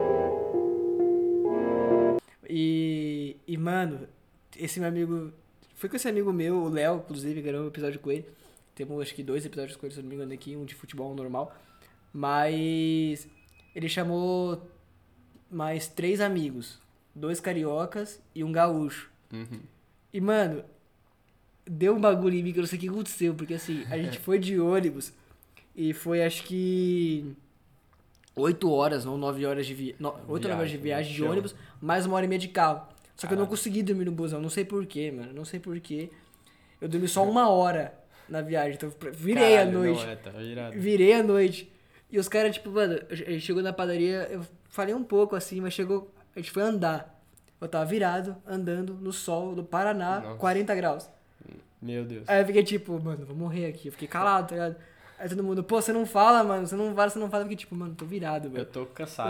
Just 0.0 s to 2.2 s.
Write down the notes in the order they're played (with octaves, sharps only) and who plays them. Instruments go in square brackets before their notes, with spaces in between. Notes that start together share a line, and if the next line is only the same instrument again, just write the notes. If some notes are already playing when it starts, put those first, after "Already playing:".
Already playing: [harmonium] E2 E3 G3 C4 E4 [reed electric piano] G#4 A#4
[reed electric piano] G4
G#4
F4
F4
[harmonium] F2 C3 G3 A#3 E4 [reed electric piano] G#4
[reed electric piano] F4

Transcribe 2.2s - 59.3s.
E, e mano, esse meu amigo. Foi com esse amigo meu, o Léo, inclusive, gravou um episódio com ele. Temos acho que dois episódios com ele, se não me engano, aqui, um de futebol um normal. Mas ele chamou mais três amigos. Dois cariocas e um gaúcho. Uhum. E, mano, deu um bagulho em mim que eu não sei o que aconteceu, porque assim, a gente foi de ônibus e foi acho que 8 horas ou 9 horas de viagem. 8 ou 9 horas de Viagem, de chama. ônibus, mais uma hora e meia de carro. Só que eu não consegui dormir no busão, não sei porquê, mano. Não sei porquê. Eu dormi só uma hora na viagem, então virei Caralho, a noite. Não, é, tá virado. Virei a noite. E os caras, tipo, mano, a gente chegou na padaria, eu falei um pouco assim, mas chegou. A gente foi andar. Eu tava virado, andando no sol do Paraná, Nossa. 40 graus. Meu Deus. Aí eu fiquei tipo, mano, vou morrer aqui. Eu fiquei calado, tá ligado? Aí todo mundo, pô, você não fala, mano, você não fala, você não fala. Eu fiquei tipo, mano, tô virado, Eu velho. tô cansado.